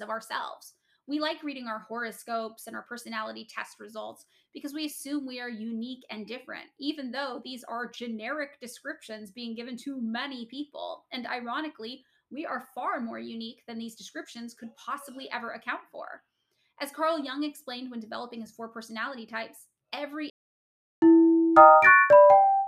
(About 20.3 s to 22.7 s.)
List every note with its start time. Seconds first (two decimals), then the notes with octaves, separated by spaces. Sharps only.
21.02 E4
21.56 D#5 G5 A#5 D#6 F6
21.82 C#6 F#6 A6 A#6 D7
22.10 D5 B5
22.30 G5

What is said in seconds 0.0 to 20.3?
of ourselves. We like reading our horoscopes and our personality test results because we assume we are unique and different, even though these are generic descriptions being given to many people. And ironically, we are far more unique than these descriptions could possibly ever account for. As Carl Jung explained when developing his four personality types, every